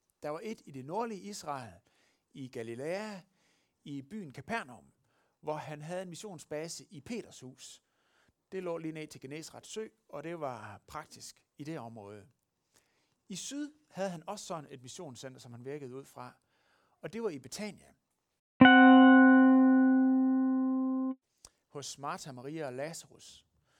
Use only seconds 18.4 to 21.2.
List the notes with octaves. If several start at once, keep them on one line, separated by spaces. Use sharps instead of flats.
C4 F#5